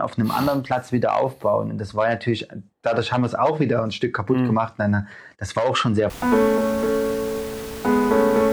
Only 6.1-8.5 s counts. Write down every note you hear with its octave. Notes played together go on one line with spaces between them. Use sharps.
B3
A3 C#4
A3 C#4
A3 C#4
G#3 B3
A3 C#4
A3 C#4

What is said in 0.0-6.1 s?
auf einem anderen Platz wieder aufbauen. Und das war natürlich, dadurch haben wir es auch wieder ein Stück kaputt Mhm. gemacht. Nein, das war auch schon sehr